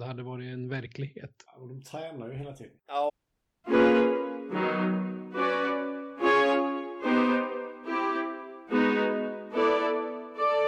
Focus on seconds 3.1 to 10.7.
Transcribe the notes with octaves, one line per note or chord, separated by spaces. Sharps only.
A#3 C#4 F4 G#4 B4
D#3 F#3 B3 D#4
C#4 F#4 B4 D5
C#4 F4 G#4 C#5
B3 D#4 G4 C5
C4 E4 G4
G#3 B3 D#4 F#4
B3 E4 A4 D5
A4 D5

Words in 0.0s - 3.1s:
det hade varit en verklighet. Och de tränar ju hela tiden. Ja,